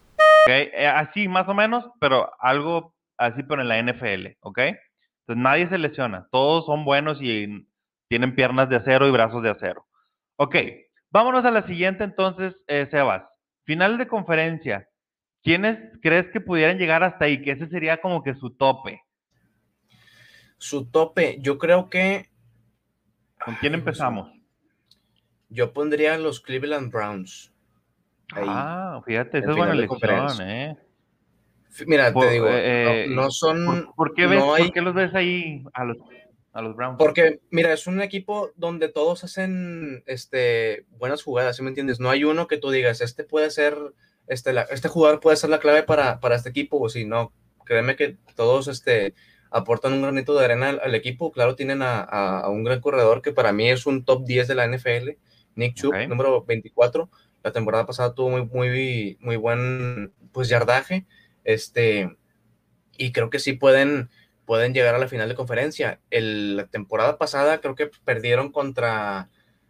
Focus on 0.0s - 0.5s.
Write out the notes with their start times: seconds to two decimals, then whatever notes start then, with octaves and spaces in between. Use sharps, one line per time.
0.19 D#5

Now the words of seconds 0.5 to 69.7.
Eh, así más o menos, pero algo así, pero en la NFL, ¿ok? Entonces nadie se lesiona, todos son buenos y tienen piernas de acero y brazos de acero. Ok, vámonos a la siguiente entonces, eh, Sebas. Final de conferencia. ¿Quiénes crees que pudieran llegar hasta ahí? Que ese sería como que su tope. Su tope, yo creo que. ¿Con quién empezamos? Yo pondría los Cleveland Browns. Ah, fíjate, esa es buena elección, ¿eh? Mira, te digo, eh, no, son. ¿por, qué ves, ¿Por qué los ves ahí a los a los Browns. Porque, mira, es un equipo donde todos hacen este, buenas jugadas, ¿sí me entiendes? No hay uno que tú digas, este puede ser, este, este jugador puede ser la clave para, para este equipo, o si no, créeme que todos este, aportan un granito de arena al, equipo. Claro, tienen a, un gran corredor que para mí es un top 10 de la NFL, Nick Chubb, número 24. La temporada pasada tuvo muy, muy, muy buen pues, yardaje. Este, y creo que sí pueden pueden llegar a la final de conferencia. la temporada pasada creo que perdieron contra,